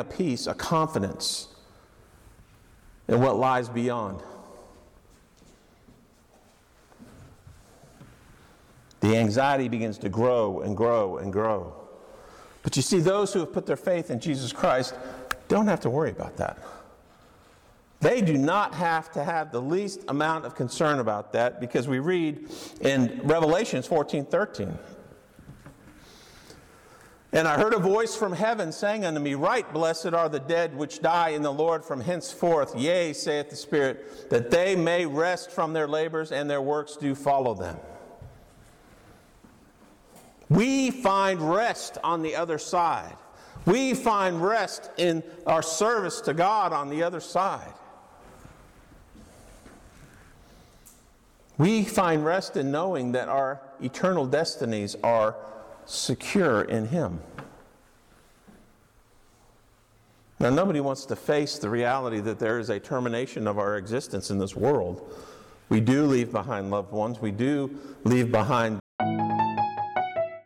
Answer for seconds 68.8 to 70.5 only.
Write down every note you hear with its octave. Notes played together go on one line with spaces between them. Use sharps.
A2 E3 F#5
G#5
G#5
A5
G#5
G#5
F#5
E5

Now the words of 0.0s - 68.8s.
a peace, a confidence in what lies beyond. the anxiety begins to grow and grow and grow. But you see, those who have put their faith in Jesus Christ don't have to worry about that. They do not have to have the least amount of concern about that because we read in Revelations 14 13. And I heard a voice from heaven saying unto me, Right, blessed are the dead which die in the Lord from henceforth. Yea, saith the Spirit, that they may rest from their labors and their works do follow them. We find rest on the other side. We find rest in our service to God on the other side. We find rest in knowing that our eternal destinies are secure in Him. Now, nobody wants to face the reality that there is a termination of our existence in this world. We do leave behind loved ones. We do leave behind